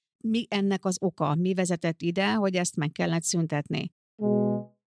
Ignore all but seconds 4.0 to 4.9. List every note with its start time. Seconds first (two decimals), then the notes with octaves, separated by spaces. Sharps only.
4.20 B2 G#3